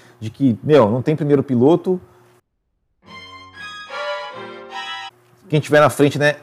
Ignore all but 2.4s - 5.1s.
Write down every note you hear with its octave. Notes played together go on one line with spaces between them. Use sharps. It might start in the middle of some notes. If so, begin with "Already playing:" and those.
F#2 C6
D#6 G#6
A#4 C#5 D5 G#5 B5
A#2 G3 C5
G5 A#5 B5 D#6 E6 G#6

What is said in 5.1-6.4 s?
quem tiver na frente, né?